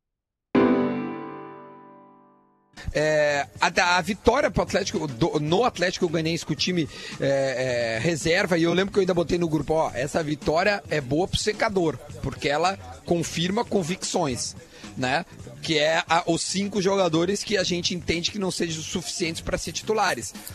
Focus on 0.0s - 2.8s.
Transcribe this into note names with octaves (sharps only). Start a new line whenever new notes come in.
D3 G3 B3 C4 D4 E4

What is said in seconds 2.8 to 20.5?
É, a, a vitória pro Atlético, do- no Atlético Goianiense com o time é, é, reserva, e eu lembro que eu ainda botei no grupo, ó, essa vitória é boa pro secador, porque ela confirma convicções. Né? Que é a- os cinco jogadores que a gente entende que não sejam suficientes para ser titulares.